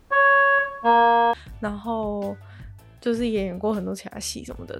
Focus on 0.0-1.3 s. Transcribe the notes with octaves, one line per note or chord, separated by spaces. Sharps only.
C#5
A#3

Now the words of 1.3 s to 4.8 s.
然后就是也演过很多其他戏什么的。